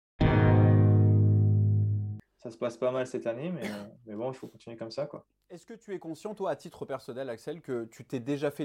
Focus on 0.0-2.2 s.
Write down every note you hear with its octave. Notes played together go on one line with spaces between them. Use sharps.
G#2 B2 D#3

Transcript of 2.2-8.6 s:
Ça se passe pas mal cette année, mais, mais bon, il faut continuer comme ça. Quoi. Est-ce que tu es conscient, toi, à titre personnel, Axel, que tu t'es déjà fait